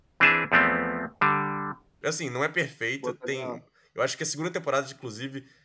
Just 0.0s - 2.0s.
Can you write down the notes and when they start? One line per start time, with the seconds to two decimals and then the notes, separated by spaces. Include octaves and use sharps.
0.20 E3 C4 D4 G#4 E5 A5
0.52 E2 F3 A3 B3 C4
1.21 D3 G3